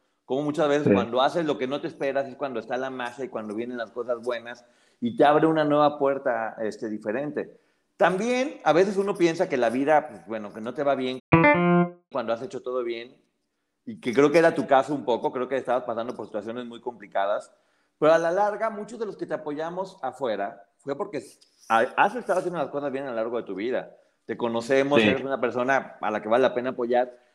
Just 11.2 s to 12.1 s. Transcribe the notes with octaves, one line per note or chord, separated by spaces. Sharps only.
E3
D4
F3